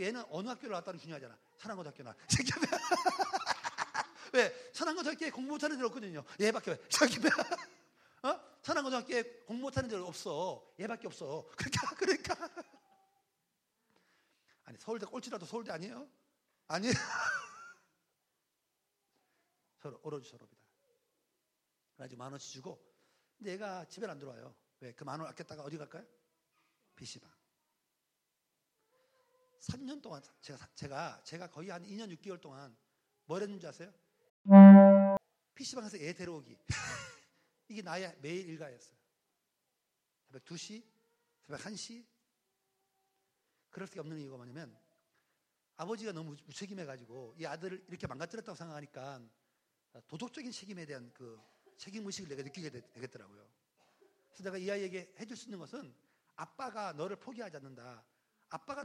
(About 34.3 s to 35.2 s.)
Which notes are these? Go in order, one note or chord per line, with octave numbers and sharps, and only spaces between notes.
G3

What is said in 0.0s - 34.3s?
얘는 어느 학교를 나왔다는 중요하잖아. 천안고등학교 나. 왜? 천안고등학교에 공부 못하는 데 없거든요. 얘밖에 왜? 저기 어? 천안고등학교에 공부 못하는 데 없어. 얘밖에 없어. 그러니까 그러니까 아니 서울대 꼴찌라도 서울대 아니에요? 아니에요. 서로 오로지 서로입니다. 그래가지고 만 원씩 주고 근데 얘가 집에 안 들어와요. 왜? 그만원 아꼈다가 어디 갈까요? PC방. 3년 동안 제가, 제가, 제가 거의 한 2년 6개월 동안 뭘 했는지 아세요?